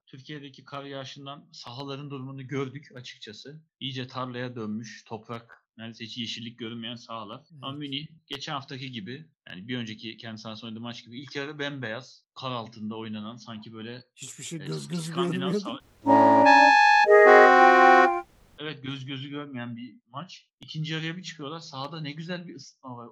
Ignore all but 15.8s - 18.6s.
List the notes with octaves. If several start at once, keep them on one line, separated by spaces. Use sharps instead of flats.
A2 C#4 D4 A#5
G#5 A5
G#4 A#4 D#5
C4 F#4
F4 G5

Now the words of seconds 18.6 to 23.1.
evet göz gözü görmeyen bir maç. İkinci yarıya bir çıkıyorlar. Sahada ne güzel bir ısıtma var.